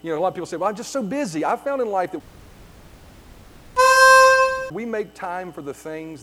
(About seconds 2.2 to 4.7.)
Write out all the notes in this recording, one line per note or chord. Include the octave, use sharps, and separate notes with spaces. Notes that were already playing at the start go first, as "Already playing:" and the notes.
C5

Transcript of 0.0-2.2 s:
you know, a lot of people say, well, I'm just so busy. I've found in life that